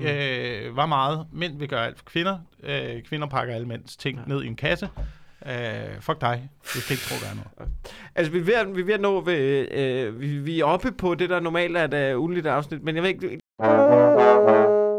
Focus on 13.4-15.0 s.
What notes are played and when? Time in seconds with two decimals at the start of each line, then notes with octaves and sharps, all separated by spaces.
13.60 A2
13.67 D4
13.78 C#4
13.86 B2 D4
14.16 B2 G#3
14.44 A2